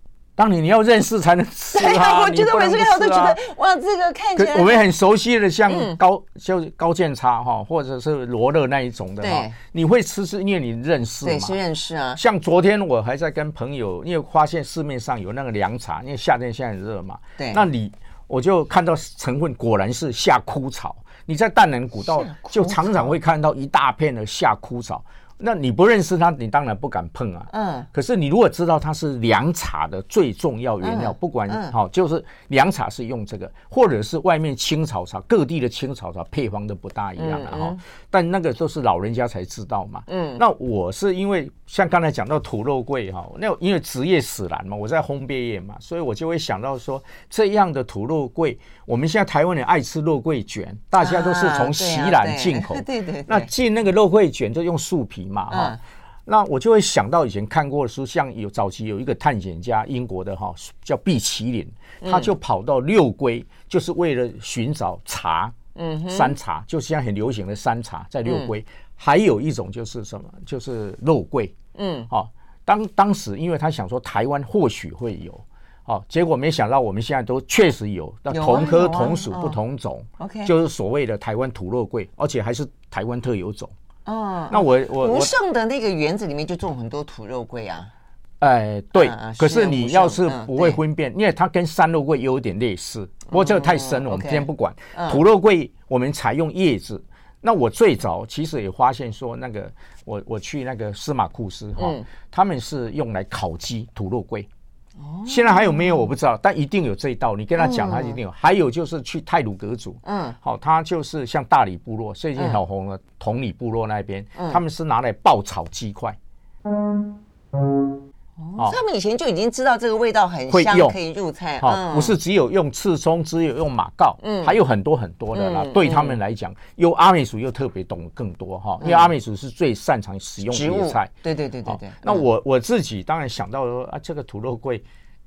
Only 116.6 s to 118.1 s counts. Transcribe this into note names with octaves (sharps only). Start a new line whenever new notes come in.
G#3
C#3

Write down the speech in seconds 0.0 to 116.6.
当你你要认识才能吃啊！我觉得每次看到都觉得哇，这个看起来我们很熟悉的，像高就高健差哈，或者是罗勒那一种的哈，你会吃是因为你认识嘛？对，是认识啊。像昨天我还在跟朋友，因为发现市面上有那个凉茶，因为夏天现在很热嘛。对。那你我就看到成分果然是夏枯草，你在淡南古道就常常会看到一大片的夏枯草。那你不认识它，你当然不敢碰啊。嗯。可是你如果知道它是凉茶的最重要原料，不管好，就是凉茶是用这个，或者是外面青草茶，各地的青草茶配方都不大一样了哈。但那个都是老人家才知道嘛。嗯。那我是因为像刚才讲到土肉桂哈，那因为职业使然嘛，我在烘焙业嘛，所以我就会想到说，这样的土肉桂，我们现在台湾人爱吃肉桂卷，大家都是从西兰进口。对对。那进那个肉桂卷就用树皮。嘛哈，那我就会想到以前看过的书，像有早期有一个探险家，英国的哈叫毕奇林，他就跑到六龟，就是为了寻找茶，嗯，山茶，就现在很流行的山茶在六龟，还有一种就是什么，就是肉桂，嗯，好，当当时因为他想说台湾或许会有，哦，结果没想到我们现在都确实有，那同科同属不同种，OK，就是所谓的台湾土肉桂，而且还是台湾特有种。哦，那我我吴胜的那个园子里面就种很多土肉桂啊。哎，对，可是你要是不会分辨，因为它跟山肉桂有点类似，不过这个太深了，我们今天不管。土肉桂我们采用叶子，那我最早其实也发现说，那个我我去那个司马库斯哈，他们是用来烤鸡土肉桂。现在还有没有我不知道，但一定有这一道。你跟他讲，他一定有。还有就是去泰鲁阁族，嗯，好，他就是像大理部落，最近很红的同里部落那边，他们是拿来爆炒鸡块。